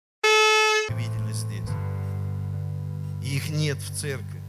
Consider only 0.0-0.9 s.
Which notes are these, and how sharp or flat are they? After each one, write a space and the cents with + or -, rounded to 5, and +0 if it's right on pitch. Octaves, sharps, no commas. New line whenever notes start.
A4 -30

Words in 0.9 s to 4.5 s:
видели здесь. И их нет в церкви.